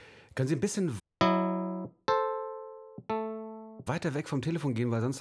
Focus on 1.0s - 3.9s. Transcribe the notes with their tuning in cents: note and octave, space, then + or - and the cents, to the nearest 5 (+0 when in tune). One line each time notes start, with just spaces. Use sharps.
F#3 +0 E4 +0 D#5 -25
A4 +0 C5 +5
A3 +0 A4 +0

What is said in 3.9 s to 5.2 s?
weiter weg vom Telefon gehen, weil sonst